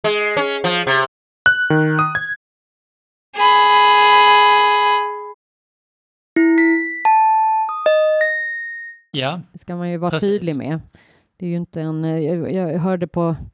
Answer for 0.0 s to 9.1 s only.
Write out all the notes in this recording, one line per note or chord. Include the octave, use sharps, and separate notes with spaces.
G#3
C#4
F3
C3
F#6
D#3
D#6
G#6
G#4 B5
E4
B6
A5
D#6
D#5
A#6